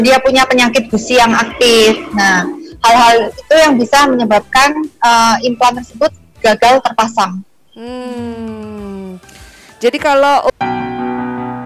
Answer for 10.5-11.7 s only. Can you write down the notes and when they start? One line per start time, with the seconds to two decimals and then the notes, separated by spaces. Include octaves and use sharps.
10.61 B1 G5
10.80 B1
10.99 B2
11.18 B2
11.38 B2